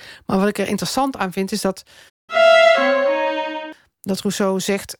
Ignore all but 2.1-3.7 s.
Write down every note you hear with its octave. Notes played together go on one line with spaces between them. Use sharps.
E5 F5
C4 C#5
D#4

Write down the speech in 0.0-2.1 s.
Maar wat ik er interessant aan vind is dat,